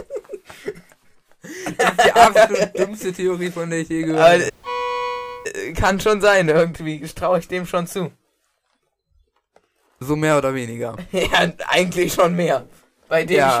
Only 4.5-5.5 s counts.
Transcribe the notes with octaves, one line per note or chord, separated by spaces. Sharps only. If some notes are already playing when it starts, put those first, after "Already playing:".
B4 C#6